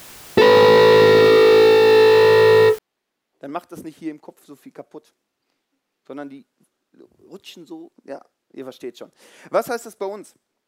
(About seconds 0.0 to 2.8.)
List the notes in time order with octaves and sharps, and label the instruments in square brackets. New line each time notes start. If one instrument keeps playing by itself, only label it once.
[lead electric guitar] A4 B4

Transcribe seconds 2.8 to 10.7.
Dann macht das nicht hier im Kopf so viel kaputt, sondern die rutschen so, ja, ihr versteht schon. Was heißt das bei uns?